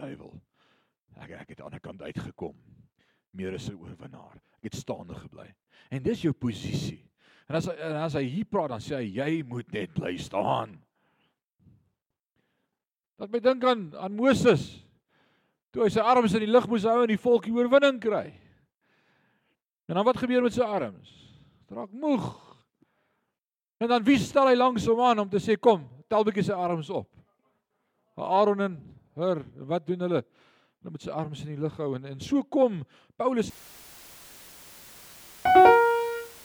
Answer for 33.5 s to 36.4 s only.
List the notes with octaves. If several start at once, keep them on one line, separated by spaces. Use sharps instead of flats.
F#5
F#4
A#4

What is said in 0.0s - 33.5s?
duiwel. Ek ek het aan die kant uitgekom. Meer as 'n oorwinnaar. Ek het staande gebly. En dis jou posisie. En as en as hy hier praat dan sê hy jy moet net bly staan. Dat my dink aan aan Moses. Toe hy sy arms in die lug moes hou en die volk die oorwinning kry. En dan wat gebeur met sy arms? Draak moeg. En dan wie stel hy langs hom aan om te sê kom, tel bietjie sy arms op. Aaron en Hur, wat doen hulle? Hulle met sy arms in die lug hou en en so kom Paulus